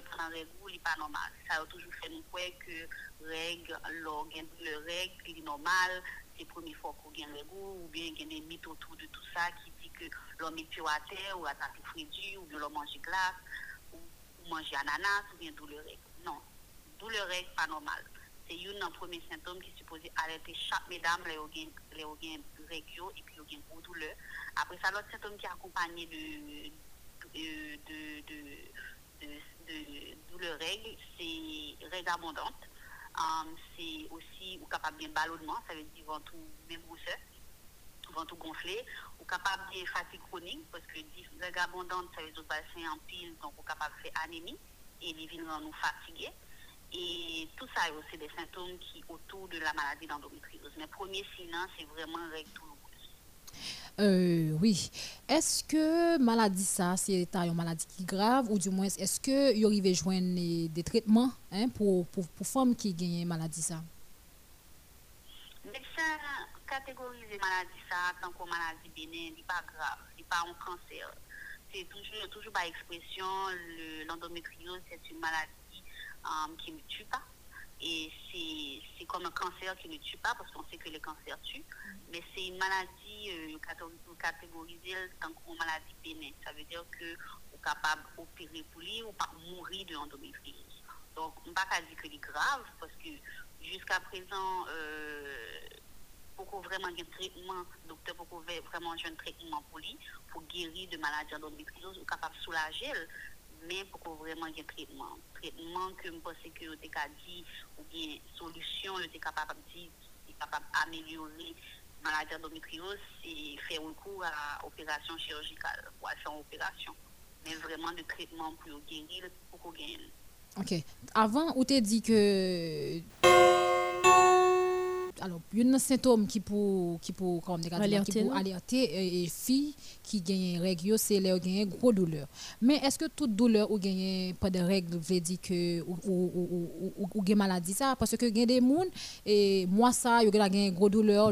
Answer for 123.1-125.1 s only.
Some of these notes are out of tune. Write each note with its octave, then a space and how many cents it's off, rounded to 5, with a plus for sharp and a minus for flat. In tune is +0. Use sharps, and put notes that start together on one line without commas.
F4 +45 C5 +0 D#5 -20
F#4 -15 A5 +0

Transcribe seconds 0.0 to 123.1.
pendant n'est pas normal. Ça a toujours fait nous croire que règles, alors, gain douleur règles, il est normal, c'est première fois qu'on gagne règles, ou bien a des mythes autour de tout ça qui dit que l'homme est pied à terre, ou attaqué fruits durs, ou bien l'homme mange glace, ou, manger ananas, ou bien douleur règles. Non, douleur règles, pas normal. C'est un des premiers symptômes qui est supposé alerter chaque mesdame, les organes, les organes régio et puis organes gros douleur. Après ça, l'autre symptôme qui est accompagné de, de, de, de, douleur règles, c'est règles abondantes. Um, c'est aussi ou capable bien ballonnement, ça veut dire ventre même grosseur, ventre gonflé, ou capable de fatigue chronique, parce que dix règles abondantes, ça veut dire bassin en pile, donc on capable de faire anémie, et les vignes nous fatiguer. Et tout ça, c'est des symptômes qui autour de la maladie d'endométriose. Mais premier signe, c'est vraiment règles douloureuses. Euh, oui. Est-ce que maladie ça, c'est une maladie qui est grave ou du moins est-ce que y arrive joindre des traitements hein, pour, pour, pour femmes qui gagnent maladie ça? médecin catégorise maladie ça tant que maladie bénin, n'est pas grave, n'est pas un cancer. C'est toujours, toujours par expression, le- l'endométriose, c'est une maladie euh, qui ne tue pas. Et c'est comme un cancer qui ne tue pas, parce qu'on sait que les cancers tuent. Mais c'est une maladie euh, catégor- catégorisée tant qu'une maladie bénin. Ça veut dire que on est capable d'opérer pour lui ou pas mourir de l'endométriose. Donc, on ne peut pas dire que c'est grave, parce que jusqu'à présent, euh, pour qu'on vraiment un traitement, docteur, qu'on vraiment un traitement pour lui, pour guérir de maladies endométriose, ou capable de soulager, men pou kon vreman gen kredman. Kredman ke mpose ki yo te ka di ou gen solusyon yo te kapab di, te kapab amelyori malade endometriose se fè ou kou a operasyon chirurgical ou a son operasyon. Men vreman de kredman pou yo gen il pou kon gen il. OK. Avant, on t'a dit que